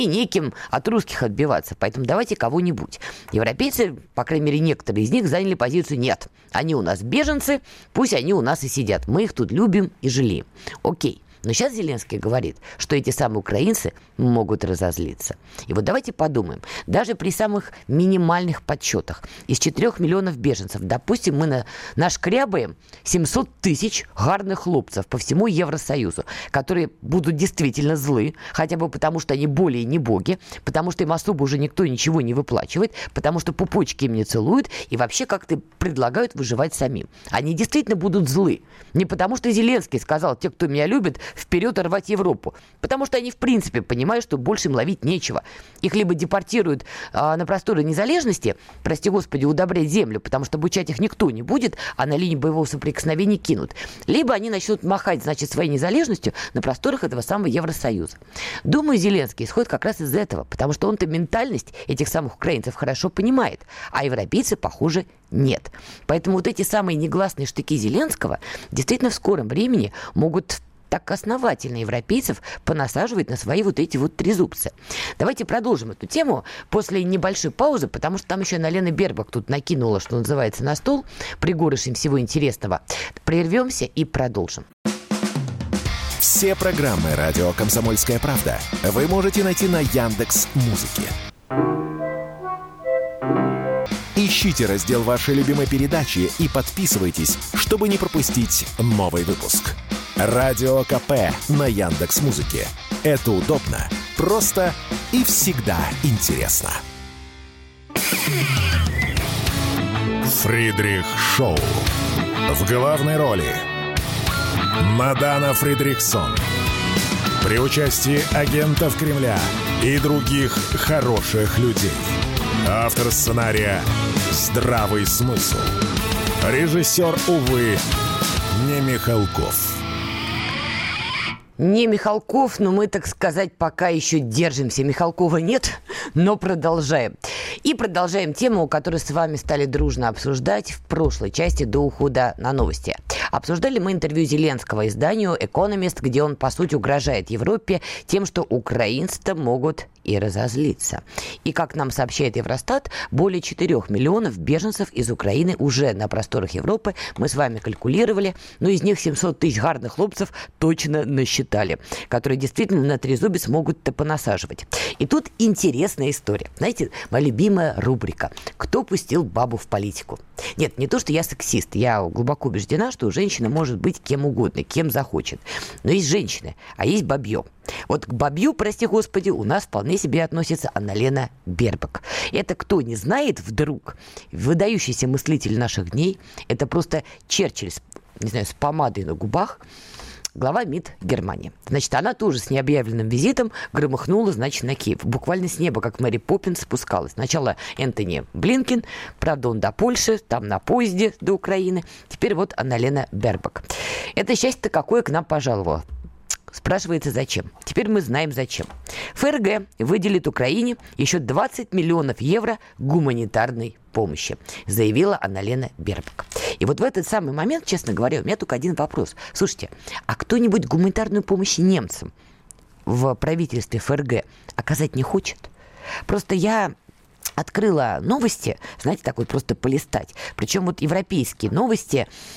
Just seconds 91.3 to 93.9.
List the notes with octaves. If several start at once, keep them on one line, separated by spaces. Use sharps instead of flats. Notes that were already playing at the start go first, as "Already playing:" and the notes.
C3
D#2 D#3 F#4
C5 E5
F#4
C5 E5
C3 F#4
D#3
C2 C3
C5 E5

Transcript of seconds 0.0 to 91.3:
неким от русских отбиваться, поэтому давайте кого-нибудь. Европейцы, по крайней мере некоторые из них, заняли позицию нет. Они у нас беженцы, пусть они у нас и сидят. Мы их тут любим и жалеем. Окей. Но сейчас Зеленский говорит, что эти самые украинцы могут разозлиться. И вот давайте подумаем. Даже при самых минимальных подсчетах из 4 миллионов беженцев, допустим, мы на, нашкрябаем 700 тысяч гарных хлопцев по всему Евросоюзу, которые будут действительно злы, хотя бы потому, что они более не боги, потому что им особо уже никто ничего не выплачивает, потому что пупочки им не целуют и вообще как-то предлагают выживать самим. Они действительно будут злы. Не потому, что Зеленский сказал, те, кто меня любит, вперед рвать Европу. Потому что они, в принципе, понимают, что больше им ловить нечего. Их либо депортируют а, на просторы незалежности, прости господи, удобрять землю, потому что обучать их никто не будет, а на линии боевого соприкосновения кинут. Либо они начнут махать, значит, своей незалежностью на просторах этого самого Евросоюза. Думаю, Зеленский исходит как раз из этого, потому что он-то ментальность этих самых украинцев хорошо понимает, а европейцы, похоже, нет. Поэтому вот эти самые негласные штыки Зеленского действительно в скором времени могут так основательно европейцев понасаживает на свои вот эти вот трезубцы. Давайте продолжим эту тему после небольшой паузы, потому что там еще на Лена Бербак тут накинула, что называется, на стол, пригорышем всего интересного. Прервемся и продолжим. Все программы радио Комсомольская правда вы можете найти на Яндекс Музыке.